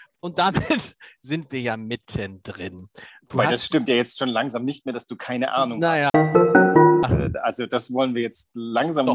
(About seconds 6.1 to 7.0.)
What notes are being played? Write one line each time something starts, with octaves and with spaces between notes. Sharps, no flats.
D#3 F5
F3 A#4
F#3 C#4
D#3 F4